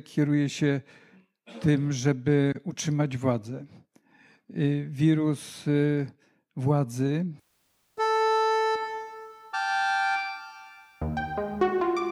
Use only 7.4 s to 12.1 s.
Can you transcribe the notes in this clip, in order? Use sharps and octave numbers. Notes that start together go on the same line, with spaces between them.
A4
G5 A5 D6 F6
D#2
G5
G#3
F#4
F4
D6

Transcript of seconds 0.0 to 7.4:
kieruje się tym, żeby utrzymać władzę. Y, wirus y, władzy,